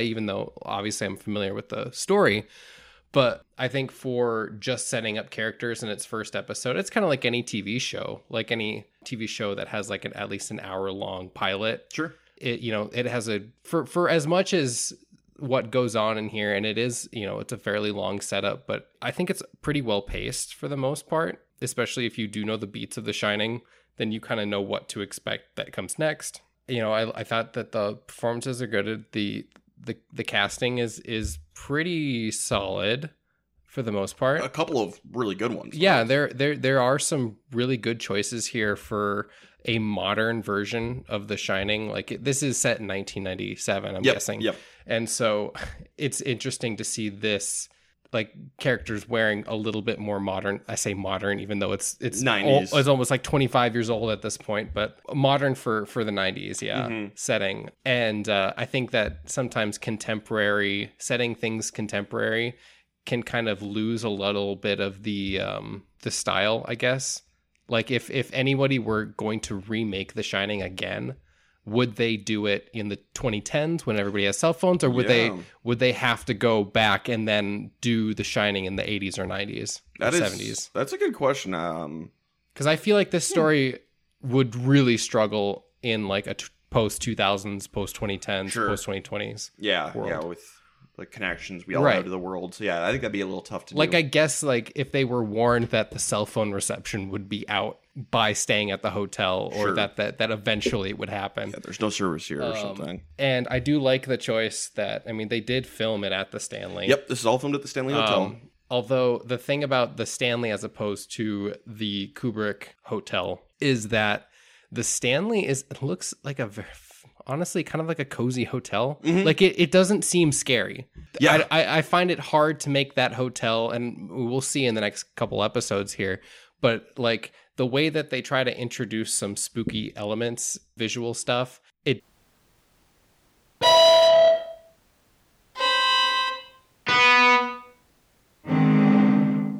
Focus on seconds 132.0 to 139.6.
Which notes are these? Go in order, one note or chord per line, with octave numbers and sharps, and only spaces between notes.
D#5 E5 B5
C5 B5
B3
D3 D#3 G#3 B3 C4 D4